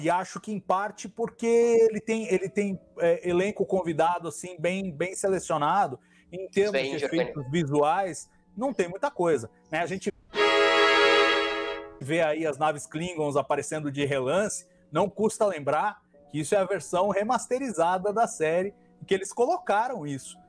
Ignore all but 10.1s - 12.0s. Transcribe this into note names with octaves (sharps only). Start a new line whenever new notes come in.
E4 G#4 A#4 C#5 E5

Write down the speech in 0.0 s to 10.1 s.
e acho que em parte porque ele tem, ele tem é, elenco convidado assim bem, bem selecionado em termos bem de efeitos visuais, não tem muita coisa. Né? A gente